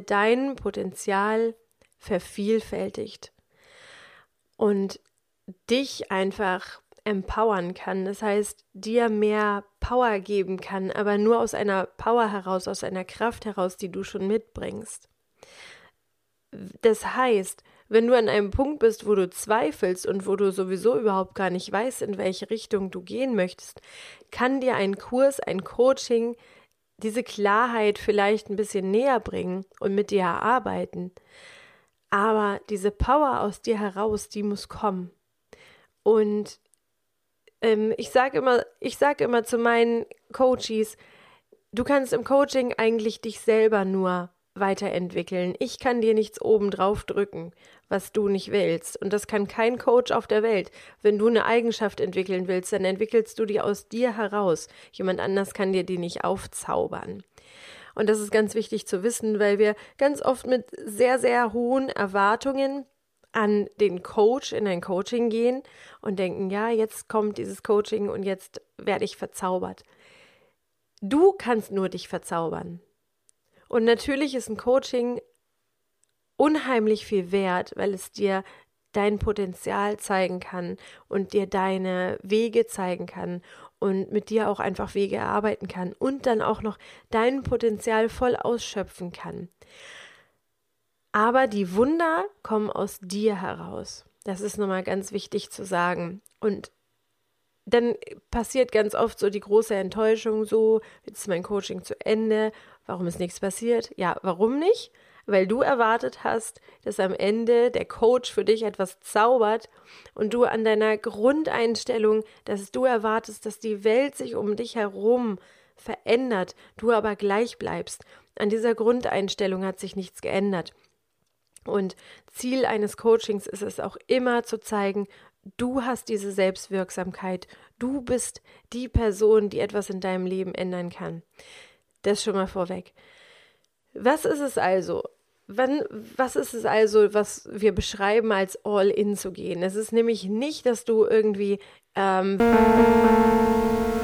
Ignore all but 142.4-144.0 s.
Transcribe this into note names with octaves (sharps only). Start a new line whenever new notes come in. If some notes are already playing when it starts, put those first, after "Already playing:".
Already playing: A#3
A3
A#3
A3